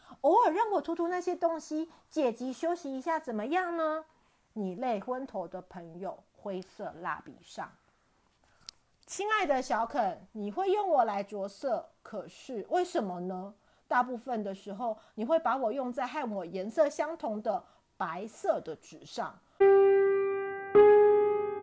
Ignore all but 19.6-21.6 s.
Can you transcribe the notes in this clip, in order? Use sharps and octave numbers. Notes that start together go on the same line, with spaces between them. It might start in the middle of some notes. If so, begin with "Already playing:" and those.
Already playing: G4
G#4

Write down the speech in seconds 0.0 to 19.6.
偶尔让我涂涂那些东西，借机休息一下，怎么样呢？你累昏头的朋友，灰色蜡笔上。亲爱的小肯，你会用我来着色，可是为什么呢？大部分的时候，你会把我用在和我颜色相同的白色的纸上。